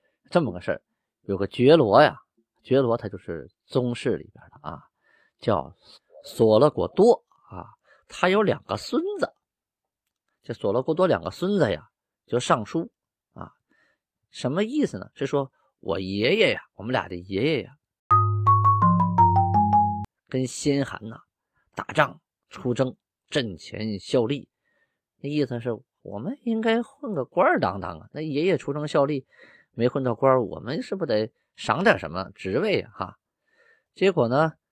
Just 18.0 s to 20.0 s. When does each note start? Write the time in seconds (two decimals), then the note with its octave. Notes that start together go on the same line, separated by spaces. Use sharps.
18.11 G#2 D#6
18.46 G#2 C#6
18.65 C#6
18.82 F3 C6
19.00 B5
19.18 G2 A#5
19.36 G5
19.54 G#3 G#5
19.73 G#5